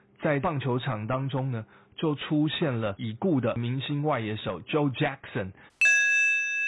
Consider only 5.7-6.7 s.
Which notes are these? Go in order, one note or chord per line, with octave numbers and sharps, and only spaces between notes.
G#6 E7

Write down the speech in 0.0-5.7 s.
在棒球场当中呢。就出现了已故的明星外野手 Joe Jackson